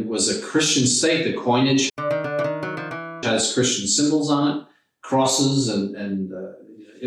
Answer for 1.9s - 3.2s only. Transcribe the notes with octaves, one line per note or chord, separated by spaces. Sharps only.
D3
D#3
D3
E3
D#3
F#3
F3
E3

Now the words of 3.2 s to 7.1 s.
has Christian symbols on it, crosses, and, and uh, it